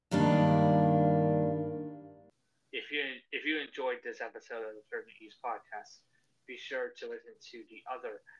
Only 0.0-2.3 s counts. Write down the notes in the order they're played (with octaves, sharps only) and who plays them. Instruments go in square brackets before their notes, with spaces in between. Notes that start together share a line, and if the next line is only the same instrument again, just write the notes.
[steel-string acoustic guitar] G2 D#3 G3 A#3 D4